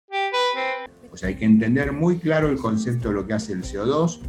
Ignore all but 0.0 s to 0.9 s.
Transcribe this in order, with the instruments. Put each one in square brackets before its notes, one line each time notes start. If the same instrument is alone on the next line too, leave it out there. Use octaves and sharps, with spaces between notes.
[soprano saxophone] G4
B4
C4